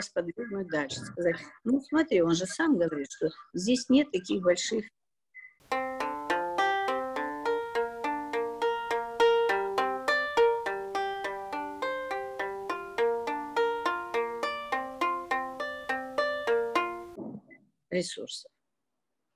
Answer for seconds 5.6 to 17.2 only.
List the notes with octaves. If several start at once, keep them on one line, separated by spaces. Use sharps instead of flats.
C4
D3
F3
G4
C4
D3
A#4
A#3
D4
A#3
A#4
A#3
A#4
G3
C4
D5
A#4
G3
G4
G3
D4
C5
G4
G3
F4
A#3
D4
A#4
F4
A#3
D5
C4
F4
C4
D5
C4
D5
A#3
F4